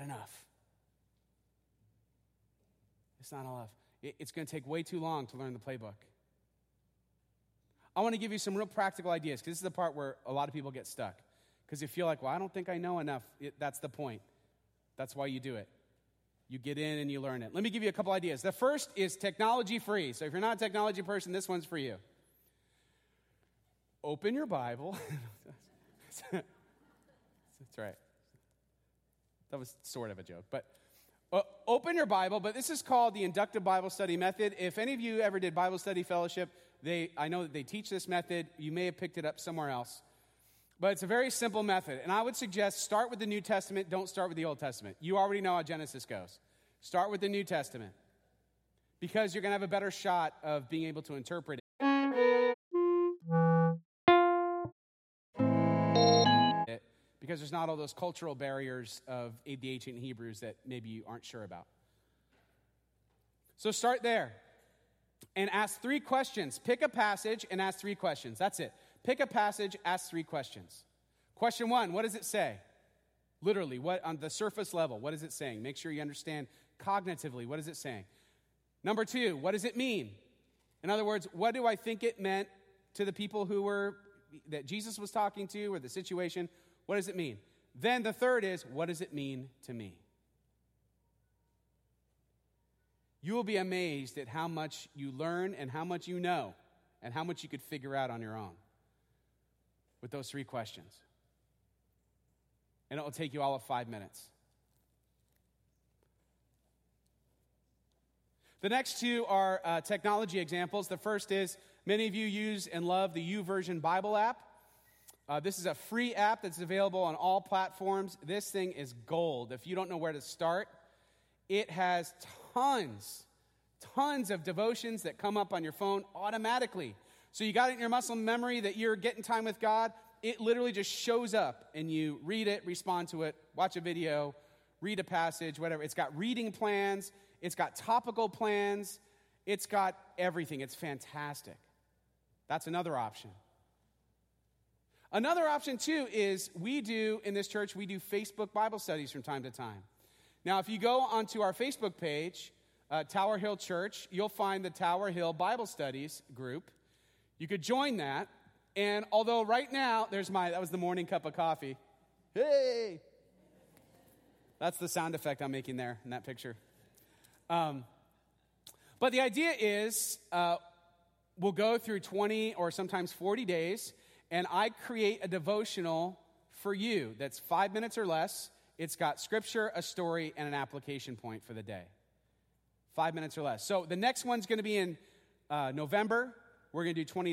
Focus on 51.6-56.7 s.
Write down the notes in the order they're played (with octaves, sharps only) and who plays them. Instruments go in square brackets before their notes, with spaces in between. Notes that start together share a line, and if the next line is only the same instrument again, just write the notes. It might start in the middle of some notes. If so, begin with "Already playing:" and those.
[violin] C#4
B3 A#4
[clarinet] F4
E3
[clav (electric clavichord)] F4
[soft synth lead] A2 [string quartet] E3 G#3 [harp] C4
[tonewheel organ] A#4 F5
[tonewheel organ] B3 [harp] G#5